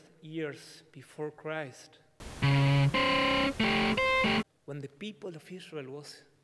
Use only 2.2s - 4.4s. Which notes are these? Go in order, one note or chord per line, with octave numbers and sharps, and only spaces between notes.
C#3
C#4 C5
A3 G4
C5
A3 G4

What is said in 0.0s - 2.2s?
years before Christ,